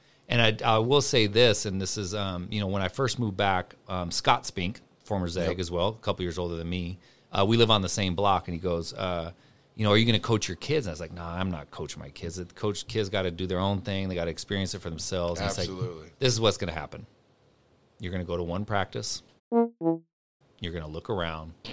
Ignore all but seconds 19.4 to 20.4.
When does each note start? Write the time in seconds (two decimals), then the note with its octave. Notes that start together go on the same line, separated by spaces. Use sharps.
19.53 A#3
19.82 E3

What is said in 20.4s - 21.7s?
You're going to look around,